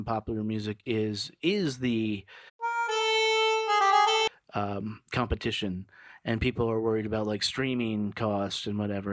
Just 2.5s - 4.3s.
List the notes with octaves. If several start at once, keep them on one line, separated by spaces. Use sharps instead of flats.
A#4
A4
G#4
G4
G#4
A4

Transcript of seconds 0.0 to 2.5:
popular music is is the